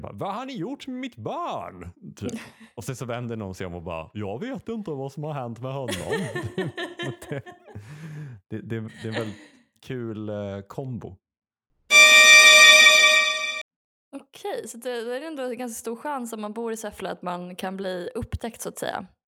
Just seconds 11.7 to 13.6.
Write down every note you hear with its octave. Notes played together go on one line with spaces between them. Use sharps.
D#5 D6